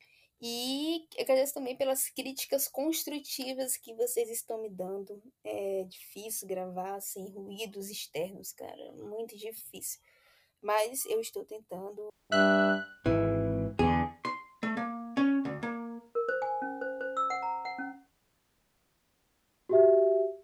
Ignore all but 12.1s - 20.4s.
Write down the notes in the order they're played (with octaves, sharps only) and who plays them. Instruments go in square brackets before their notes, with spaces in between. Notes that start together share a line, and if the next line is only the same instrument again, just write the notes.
[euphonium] G2 [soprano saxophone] E5 [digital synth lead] F#6
[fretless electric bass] G#1 [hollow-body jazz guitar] E3
[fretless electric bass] E2 D3 [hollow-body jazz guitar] G#4
[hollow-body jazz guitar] C6
A3
A#3
C#4
D2
A#3
[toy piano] A#4
C5
G#5
C#4
C5
C5
E6
F#5
A#5
F#5
C#4
[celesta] F#4 G4 E5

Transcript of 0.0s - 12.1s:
E agradeço também pelas críticas construtivas que vocês estão me dando. É difícil gravar sem ruídos externos, cara, muito difícil. Mas eu estou tentando.